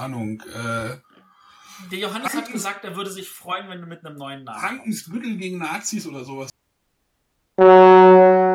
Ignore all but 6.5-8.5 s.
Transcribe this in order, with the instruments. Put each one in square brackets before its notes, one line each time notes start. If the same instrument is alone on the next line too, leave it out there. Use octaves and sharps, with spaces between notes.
[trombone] F#3